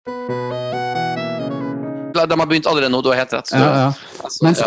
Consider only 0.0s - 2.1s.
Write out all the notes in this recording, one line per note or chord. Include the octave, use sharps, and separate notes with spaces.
B3 B4
B2 B4
B3 D#5
B2 F#5
E3 F#5
A#3 E5
C#3 D#5
C#5
C#3 B4
D#4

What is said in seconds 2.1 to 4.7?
De har begynt allerede nå. Du har helt rett. Så- Ja, ja. altså, Mens ja.